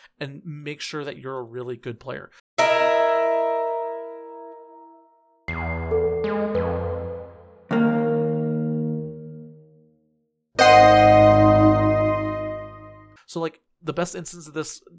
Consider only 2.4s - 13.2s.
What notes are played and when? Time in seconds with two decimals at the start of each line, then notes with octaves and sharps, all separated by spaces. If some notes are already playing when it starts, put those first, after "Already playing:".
2.58 E4 A#4 D#5 E5
5.48 E2 C7
5.91 A4
6.24 G#3
6.55 F2 B4
7.71 D#2 A#3
10.59 G#1 D#4 C5 D#5 F#5 C6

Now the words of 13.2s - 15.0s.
So like the best instance of this